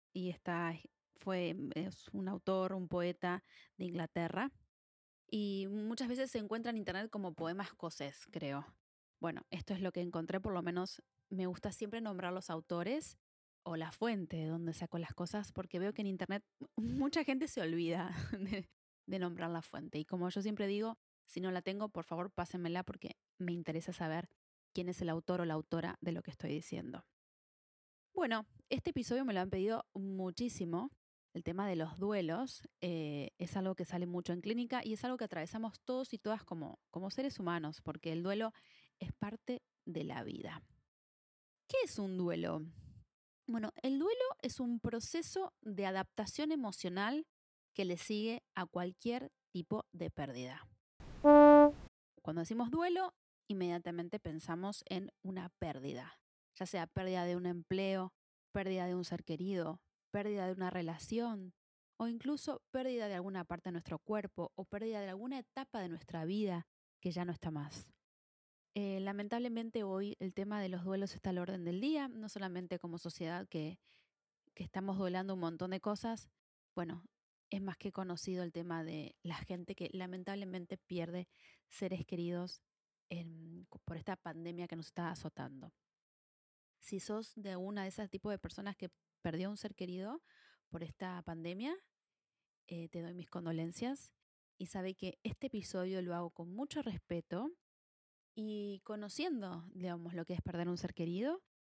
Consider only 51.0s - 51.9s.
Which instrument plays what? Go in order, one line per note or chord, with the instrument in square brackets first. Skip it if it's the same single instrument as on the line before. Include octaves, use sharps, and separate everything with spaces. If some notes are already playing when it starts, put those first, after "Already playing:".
[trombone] D4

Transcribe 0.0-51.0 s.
y fue, es un autor, un poeta de Inglaterra y muchas veces se encuentra en internet como poema escocés, creo. Bueno, esto es lo que encontré, por lo menos me gusta siempre nombrar los autores o la fuente de donde saco las cosas, porque veo que en internet mucha gente se olvida de, nombrar la fuente. Y como yo siempre digo, si no la tengo, por favor pásenmela porque me interesa saber quién es el autor o la autora de lo que estoy diciendo. Bueno, este episodio me lo han pedido muchísimo. El tema de los duelos eh, es algo que sale mucho en clínica y es algo que atravesamos todos y todas como, como seres humanos, porque el duelo es parte de la vida. ¿Qué es un duelo? Bueno, el duelo es un proceso de adaptación emocional que le sigue a cualquier tipo de pérdida.